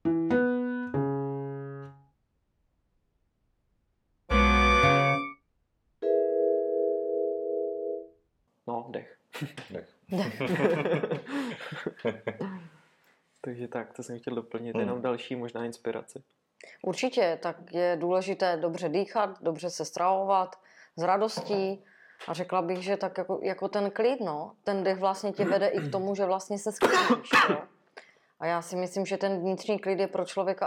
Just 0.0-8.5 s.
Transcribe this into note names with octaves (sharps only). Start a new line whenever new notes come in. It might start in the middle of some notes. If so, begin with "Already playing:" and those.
E3
B3
C#3
B1 F3 F#3 G#3 B3 D6
C#3 C#7
E4 G#4 A#4 B4 E5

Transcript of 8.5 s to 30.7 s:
no dech. Nech. Takže tak, to jsem chtěl doplnit, Hmm. jenom další možná inspiraci. Určitě, tak je důležité dobře dýchat, dobře se stravovat, s radostí. A řekla bych, že tak jako, jako ten klid, no, ten dech vlastně tě vede i k tomu, že vlastně se sklidníš, jo. A já si myslím, že ten vnitřní klid je pro člověka